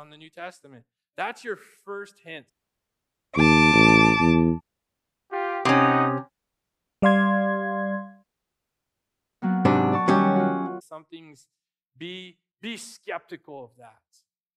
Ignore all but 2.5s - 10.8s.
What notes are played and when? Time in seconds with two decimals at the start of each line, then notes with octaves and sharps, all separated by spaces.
3.37 D#2 A5 D6
3.73 A1
4.20 E2
5.32 F4 G4
5.65 C3 C#4 D#4 F#5 D#6
7.02 G3 D5 F5 C6 G#6
9.42 F#3 A#3 B3
9.65 G#2 C3 D4 F#4
9.92 D5 A5 C#6
10.08 D#3 F#3 G3 C#4 G4 C#5
10.36 F4 F#4